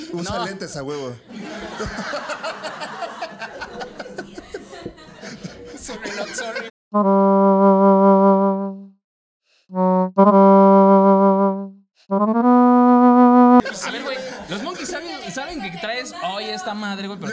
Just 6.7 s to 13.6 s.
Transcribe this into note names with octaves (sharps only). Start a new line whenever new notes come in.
G#3
G3
F#3
G3
G#3
G3
G3
G#3
A3
A#3
B3